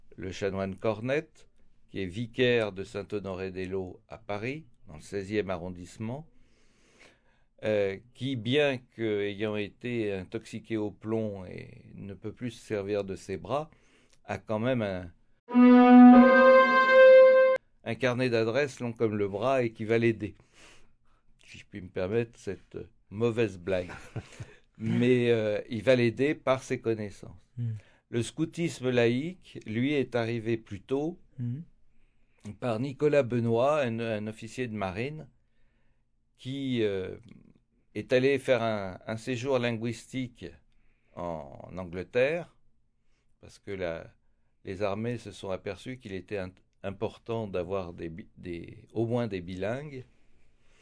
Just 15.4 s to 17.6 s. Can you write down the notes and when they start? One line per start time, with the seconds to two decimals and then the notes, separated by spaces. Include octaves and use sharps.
15.53 B3
16.18 C5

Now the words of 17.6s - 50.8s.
un carnet d'adresses long comme le bras et qui va l'aider. Si je puis me permettre cette mauvaise blague. Mais euh, il va l'aider par ses connaissances. Mm. Le scoutisme laïque, lui, est arrivé plus tôt Mhm. Par Nicolas Benoît, un, officier de marine, qui euh, est allé faire un, séjour linguistique en, Angleterre, parce que les armées se sont aperçues qu'il était important d'avoir au moins des bilingues.